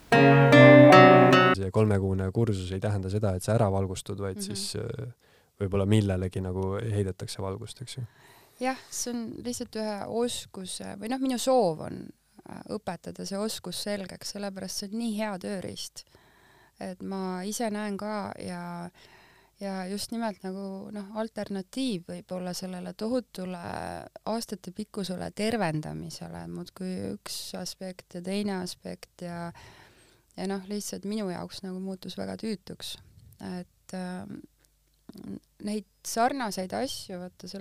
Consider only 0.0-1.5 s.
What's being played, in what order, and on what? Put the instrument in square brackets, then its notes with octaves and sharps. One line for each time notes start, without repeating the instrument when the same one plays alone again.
[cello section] C#3 [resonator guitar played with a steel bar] A#3
[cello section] C3 [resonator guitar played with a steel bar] D4
[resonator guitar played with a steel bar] F#3
F#3